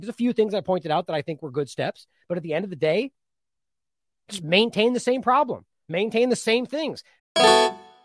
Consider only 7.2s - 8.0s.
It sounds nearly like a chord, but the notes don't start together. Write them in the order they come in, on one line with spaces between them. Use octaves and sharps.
E4 B3 A4 F#4